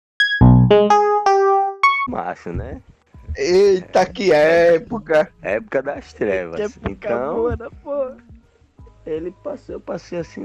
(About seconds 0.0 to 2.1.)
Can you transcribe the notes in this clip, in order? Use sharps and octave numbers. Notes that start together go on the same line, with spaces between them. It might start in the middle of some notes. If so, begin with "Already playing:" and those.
G#6
B1
G#3
G#4
G4
C#6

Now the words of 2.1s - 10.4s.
Márcio, né? Eita, que época. Época das trevas. então, boa da porra. ele passou, eu passei assim,